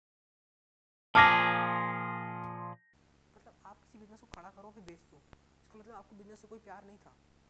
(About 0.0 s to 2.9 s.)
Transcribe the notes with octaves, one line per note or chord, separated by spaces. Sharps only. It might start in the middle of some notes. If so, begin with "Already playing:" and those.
A#2 F3 G#4 A5 D6 F6 A#6